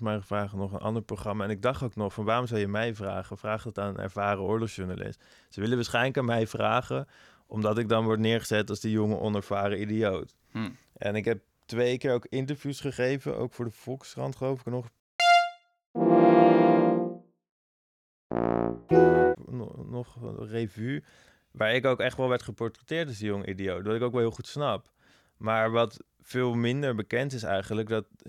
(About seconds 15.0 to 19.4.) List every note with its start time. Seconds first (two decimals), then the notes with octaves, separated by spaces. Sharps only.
15.20 F5
15.97 E3 F3 G3 A#3 D4 F4
18.30 A#1
18.91 E2 E3 F4 F#4 G#4 B4